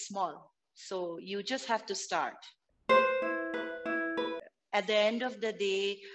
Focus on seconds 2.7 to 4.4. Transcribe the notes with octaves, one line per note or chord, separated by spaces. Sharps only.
B4 C5
E4
B4
E4
B4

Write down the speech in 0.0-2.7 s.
small so you just have to start